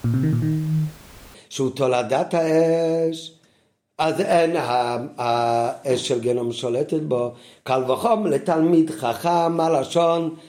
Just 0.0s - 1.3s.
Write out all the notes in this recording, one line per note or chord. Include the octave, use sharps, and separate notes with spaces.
A#2
C3
D#3
A#2
D#3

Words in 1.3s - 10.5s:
שהוא תולדת האש. אז אין האש של גנום שולטת בו. קל וחומר לתלמיד חכם, הלשון,